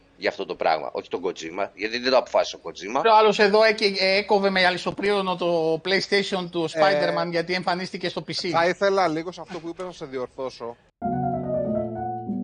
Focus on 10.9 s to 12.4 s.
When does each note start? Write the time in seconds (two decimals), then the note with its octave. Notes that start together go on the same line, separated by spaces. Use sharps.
11.02 C#3 F#3 B3 F5
11.12 F#5
11.23 F5
11.33 E5
11.43 D#5
11.54 D5
11.64 A#2 F3 A3 D#5
11.75 E5
11.95 F#5
12.26 G3 B3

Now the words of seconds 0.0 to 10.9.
για αυτό το πράγμα. Όχι τον Kojima, γιατί δεν το αποφάσισε ο Kojima. Ο άλλος εδώ έκαι- έκοβε με αλυσοπρίωνο το PlayStation του Spider-Man γιατί εμφανίστηκε στο PC. Θα ήθελα λίγο σε αυτό που είπες να σε διορθώσω.